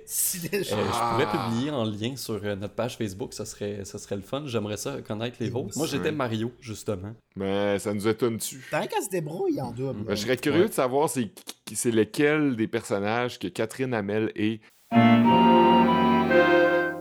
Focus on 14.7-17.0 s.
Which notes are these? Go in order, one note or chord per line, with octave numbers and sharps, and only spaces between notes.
A#2 A3 A#3 D4 F5
F#2 E3 F3 G3 G4 A#5
B5
D#4 F4 C5 G6